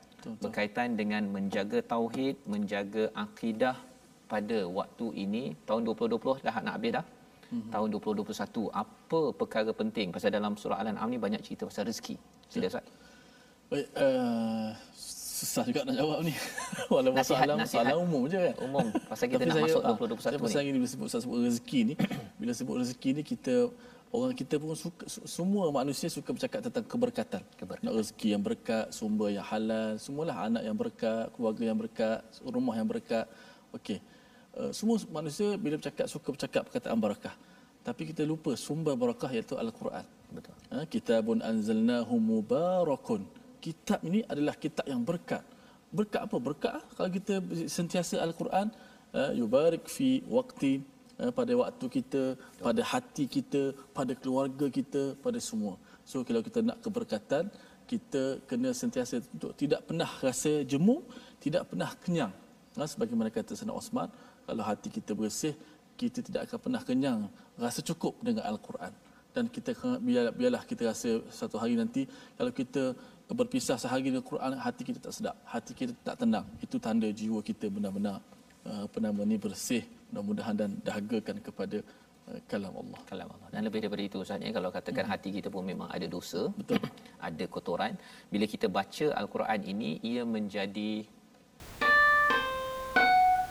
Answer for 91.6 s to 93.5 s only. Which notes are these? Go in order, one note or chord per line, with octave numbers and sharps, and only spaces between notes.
D5
C5
F#5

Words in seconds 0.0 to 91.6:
Betul. berkaitan dengan menjaga tauhid, menjaga akidah pada waktu ini tahun 2020 dah nak habis dah. Mm-hmm. Tahun 2021 apa perkara penting pasal dalam surah Al-An'am ni banyak cerita pasal rezeki. Sila Ustaz. Baik, uh, susah juga nak jawab ni. Walaupun Nasihat- soalan, nasihat. soalan umum je kan. Umum. Pasal kita Tapi nak saya, masuk ah, 2021 saya pasal ni. ini bila sebut, sebut rezeki ni. bila sebut rezeki ni kita orang kita pun suka su- semua manusia suka bercakap tentang keberkatan. Keberkatan. Rezeki yang berkat, sumber yang halal, semualah anak yang berkat, keluarga yang berkat, rumah yang berkat. Okey. Uh, semua manusia bila bercakap suka bercakap perkataan barakah. Tapi kita lupa sumber barakah iaitu al-Quran. Betul. Ha, kitabun anzalnahu mubarakun. Kitab ini adalah kitab yang berkat. Berkat apa? Berkat ah, kalau kita sentiasa Al-Quran, uh, yubarik fi waqti uh, pada waktu kita, pada hati kita, pada keluarga kita, pada semua. So kalau kita nak keberkatan, kita kena sentiasa untuk tidak pernah rasa jemu, tidak pernah kenyang. Ha, sebagaimana kata Sayyidina Osman, kalau hati kita bersih, kita tidak akan pernah kenyang, rasa cukup dengan Al-Quran dan kita biar, biarlah kita rasa satu hari nanti kalau kita berpisah sehari dengan Quran hati kita tak sedap hati kita tak tenang itu tanda jiwa kita benar-benar apa nama ni bersih mudah-mudahan dan dahagakan kepada uh, kalam Allah kalam Allah. Dan lebih daripada itu Ustaz ya kalau katakan Hmm. hati kita pun memang ada dosa, betul. ada kotoran. Bila kita baca al-Quran ini ia menjadi